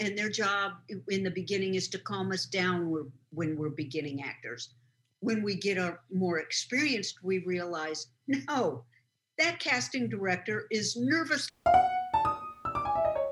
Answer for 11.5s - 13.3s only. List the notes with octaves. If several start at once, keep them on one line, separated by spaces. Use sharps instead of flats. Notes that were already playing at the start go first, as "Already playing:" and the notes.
F5
F#5
A5
D#6
E6
D6
G#5
E5
D#5
C#5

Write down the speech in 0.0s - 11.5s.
And their job in the beginning is to calm us down when we're beginning actors. When we get more experienced, we realize no, that casting director is nervous